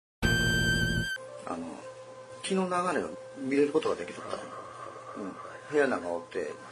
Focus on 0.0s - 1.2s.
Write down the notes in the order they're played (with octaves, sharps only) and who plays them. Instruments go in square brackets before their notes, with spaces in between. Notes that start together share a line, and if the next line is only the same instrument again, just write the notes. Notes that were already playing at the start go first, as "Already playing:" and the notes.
[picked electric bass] E1 A1 A#2 [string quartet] G6